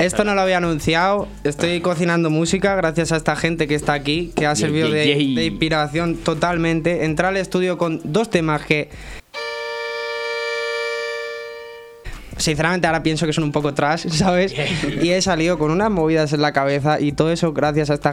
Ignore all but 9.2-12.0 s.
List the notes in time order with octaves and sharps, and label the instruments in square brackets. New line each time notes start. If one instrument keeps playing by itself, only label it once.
[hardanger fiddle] A#4 D5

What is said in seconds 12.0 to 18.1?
sinceramente ahora pienso que son un poco trash, ¿sabes? Y he salido con unas movidas en la cabeza y todo eso gracias a esta